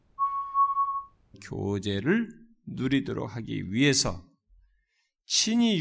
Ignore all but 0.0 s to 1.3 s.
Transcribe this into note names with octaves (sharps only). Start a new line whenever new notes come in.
C#6